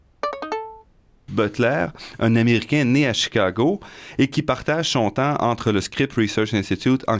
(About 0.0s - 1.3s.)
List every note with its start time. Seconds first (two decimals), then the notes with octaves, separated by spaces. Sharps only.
0.23 D5
0.33 C#5
0.42 D#4
0.52 A4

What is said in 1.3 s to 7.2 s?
Butler, un Américain né à Chicago et qui partage son temps entre le Scripps Research Institute en